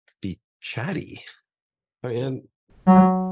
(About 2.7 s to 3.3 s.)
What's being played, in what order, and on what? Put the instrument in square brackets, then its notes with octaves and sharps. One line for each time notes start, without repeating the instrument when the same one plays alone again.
[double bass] F#3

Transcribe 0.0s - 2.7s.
be chatty. I mean,